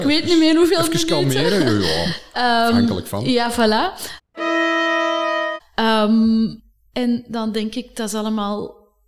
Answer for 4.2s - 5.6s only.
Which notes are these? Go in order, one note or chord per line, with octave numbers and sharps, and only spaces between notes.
E4 D#5